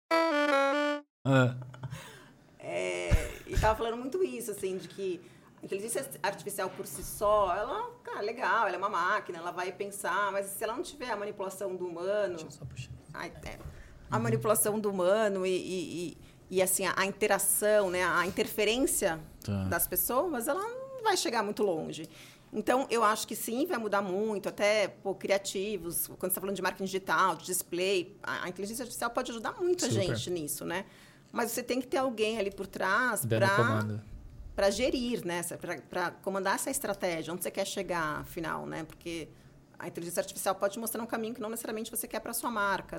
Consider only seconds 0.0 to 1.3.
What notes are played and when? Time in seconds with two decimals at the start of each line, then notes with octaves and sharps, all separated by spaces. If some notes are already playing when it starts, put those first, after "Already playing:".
0.11 E4
0.32 D4
0.47 D4
0.52 C#4
0.73 D4